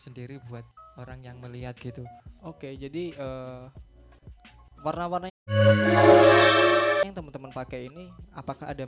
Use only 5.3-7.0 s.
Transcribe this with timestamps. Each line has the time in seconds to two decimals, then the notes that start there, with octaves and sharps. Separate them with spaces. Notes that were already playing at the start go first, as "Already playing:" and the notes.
5.46 G#2 C#5 F#6
5.80 E4 F4 G#4 C#5 D5
6.15 C#6 D6 E6 G6 A6 A#6
6.55 D5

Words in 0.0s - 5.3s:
sendiri buat orang yang melihat gitu. Oke jadi eh, warna-warna